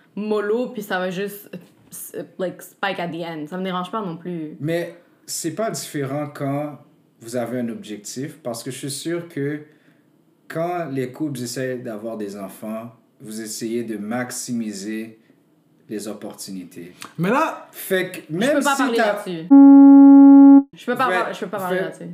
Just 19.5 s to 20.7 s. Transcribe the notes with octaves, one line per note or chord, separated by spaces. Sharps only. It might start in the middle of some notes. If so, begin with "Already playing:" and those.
Already playing: C#4